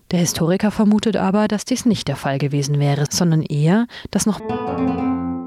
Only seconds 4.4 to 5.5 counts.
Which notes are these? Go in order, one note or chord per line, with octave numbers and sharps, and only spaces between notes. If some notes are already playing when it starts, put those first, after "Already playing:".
Already playing: A3
B3
F2 C#4
C4
B3
F2 C4